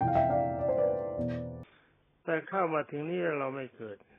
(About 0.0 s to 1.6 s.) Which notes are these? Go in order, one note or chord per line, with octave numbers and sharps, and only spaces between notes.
F2 C3 E3 G5
F5
E5 G5
D5 F5
D5
C5
B4 D5
E2 B2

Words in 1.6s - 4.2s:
แต่เข้ามาถึงนี้เราไม่เกิด